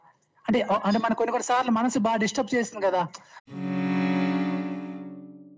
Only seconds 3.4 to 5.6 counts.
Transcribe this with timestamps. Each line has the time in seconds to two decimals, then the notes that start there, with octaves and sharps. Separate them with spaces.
3.52 C#3 F#3 D4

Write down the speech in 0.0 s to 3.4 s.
అంటే అంటే మన కొన్ని కొన్ని సార్లు మనసు బాగా డిస్టర్బ్ చేస్తుంది కదా.